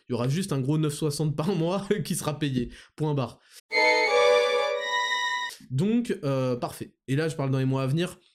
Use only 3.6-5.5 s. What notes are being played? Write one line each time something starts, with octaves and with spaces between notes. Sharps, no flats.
D#4 A4 B4 D#5 C7 C#7
G#4 B4 C#5 D5 D6
B5 A#6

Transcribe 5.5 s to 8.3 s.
Donc, parfait. Et là, je parle dans les mois à venir.